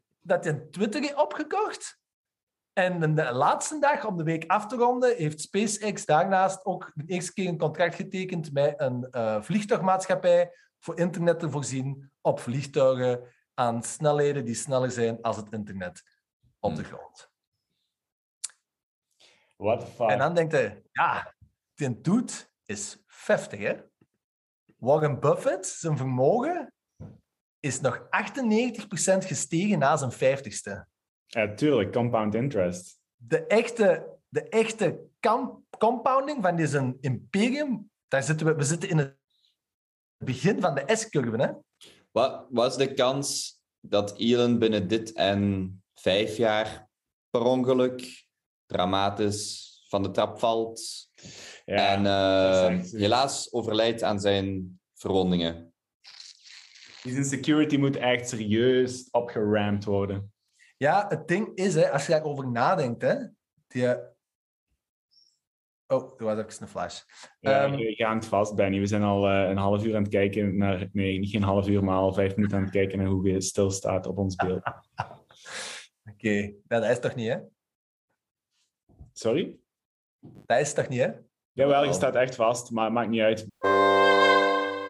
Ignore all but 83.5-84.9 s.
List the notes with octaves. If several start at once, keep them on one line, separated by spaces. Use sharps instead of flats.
G2 C5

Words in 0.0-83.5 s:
dat hij Twitter heeft opgekocht. En de laatste dag, om de week af te ronden, heeft SpaceX daarnaast ook de eerste keer een contract getekend met een uh, vliegtuigmaatschappij voor internet te voorzien op vliegtuigen aan snelheden die sneller zijn als het internet op de grond. What the fuck? En dan denkt hij, ja, die doet is 50, hè? Warren Buffett, zijn vermogen, is nog 98% gestegen na zijn 50ste. Ja, tuurlijk, compound interest. De echte, de echte compounding van deze imperium, daar zitten we, we zitten in het begin van de S-curve. Hè? Wat was de kans dat Elon binnen dit en vijf jaar per ongeluk dramatisch van de trap valt Ja, en eh, zo. helaas overlijdt aan zijn verwondingen? Die zijn security moet echt serieus opgeramd worden. Ja, het ding is, hè, als je daarover nadenkt, hè, die... Oh, er was even een flash. Ja, Ehm, je gaat vast, Benny. We zijn al eh, een half uur aan het kijken naar... Nee, niet geen half uur, maar al vijf minuten aan het kijken naar hoe je stilstaat op ons beeld. Oké, ja, dat is toch niet, hè? Sorry? Dat is toch niet, hè? Jawel, je staat echt vast, maar het maakt niet uit.